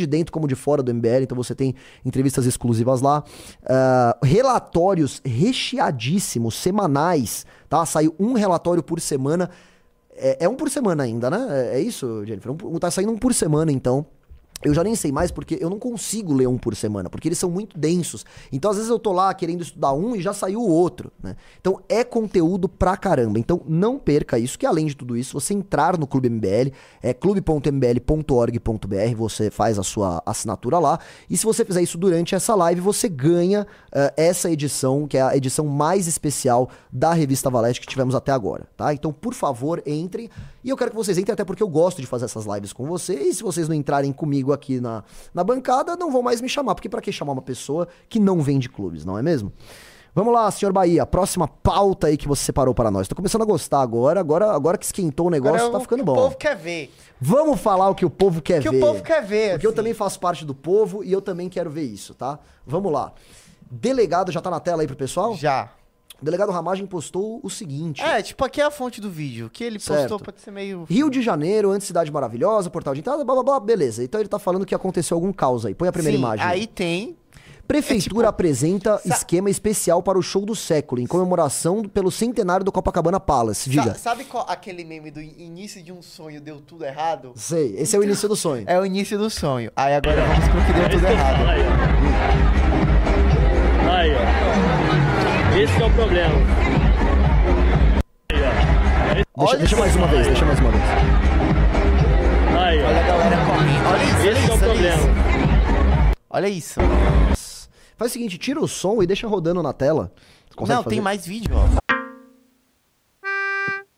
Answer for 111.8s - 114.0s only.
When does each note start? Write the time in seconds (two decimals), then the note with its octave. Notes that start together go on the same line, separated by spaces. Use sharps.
111.89 A#3 C4
113.25 G4